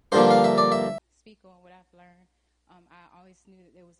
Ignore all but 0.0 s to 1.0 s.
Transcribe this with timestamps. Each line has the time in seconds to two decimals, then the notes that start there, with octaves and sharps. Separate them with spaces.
0.12 G2 D3 F3 A#3 C5
0.31 F5
0.44 E5
0.58 D5
0.72 E5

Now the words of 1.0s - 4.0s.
speak on what I've learned. Um, I always knew that there was